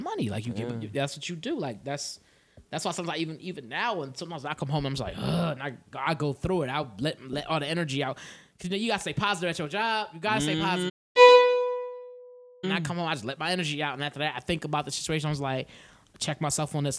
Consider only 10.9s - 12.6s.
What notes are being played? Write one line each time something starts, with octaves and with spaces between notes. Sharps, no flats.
B4